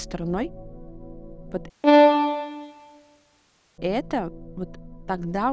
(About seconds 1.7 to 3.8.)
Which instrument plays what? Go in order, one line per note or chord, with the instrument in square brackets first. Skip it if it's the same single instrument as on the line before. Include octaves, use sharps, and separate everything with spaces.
[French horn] D4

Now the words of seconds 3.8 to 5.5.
это, вот тогда